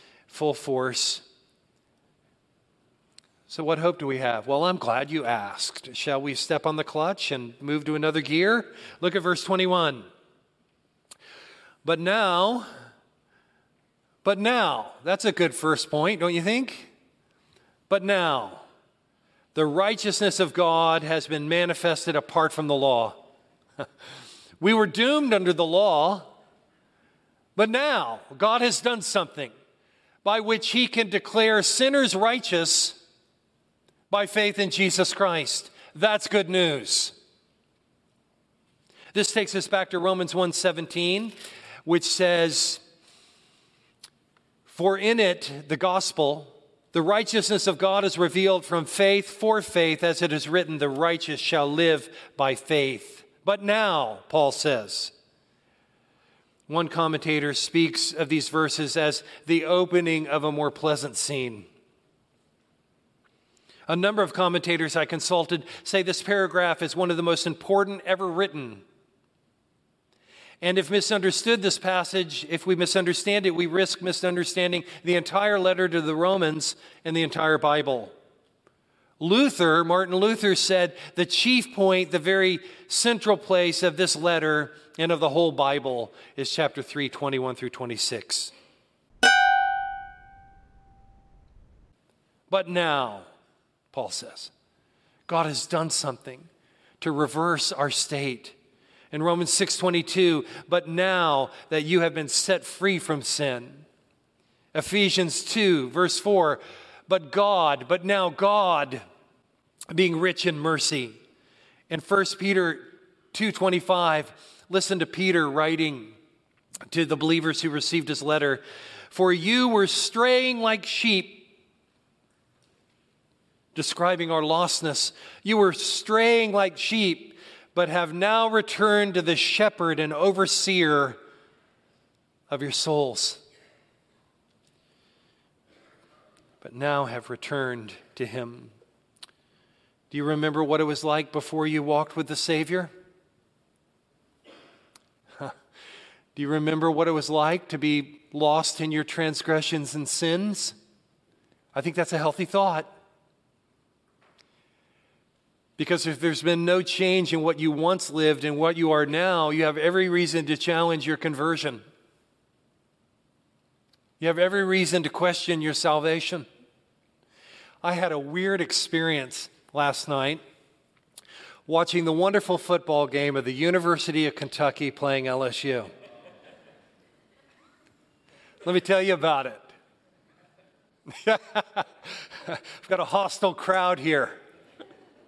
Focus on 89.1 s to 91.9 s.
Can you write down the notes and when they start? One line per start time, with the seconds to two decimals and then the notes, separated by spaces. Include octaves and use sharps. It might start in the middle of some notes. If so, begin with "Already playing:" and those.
89.23 F#5 G5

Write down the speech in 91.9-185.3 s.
But now, Paul says, God has done something to reverse our state. In Romans 6:22, but now that you have been set free from sin. Ephesians 2 verse 4, but God, but now God being rich in mercy. In 1 Peter 2:25, listen to Peter writing to the believers who received his letter, for you were straying like sheep describing our lostness. You were straying like sheep but have now returned to the shepherd and overseer of your souls. But now have returned to him. Do you remember what it was like before you walked with the Savior? Do you remember what it was like to be lost in your transgressions and sins? I think that's a healthy thought. Because if there's been no change in what you once lived and what you are now, you have every reason to challenge your conversion. You have every reason to question your salvation. I had a weird experience last night watching the wonderful football game of the University of Kentucky playing LSU. Let me tell you about it. I've got a hostile crowd here.